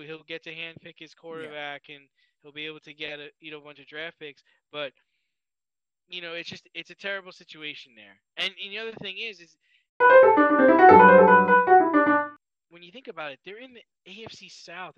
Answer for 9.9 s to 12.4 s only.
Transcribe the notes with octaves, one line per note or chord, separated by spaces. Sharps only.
B4
C5
A4
D4
D4
C4
E4
F#4
G2 F#3 A4
B4
C5
A4
B4
B4
F#4
E4
D4
D4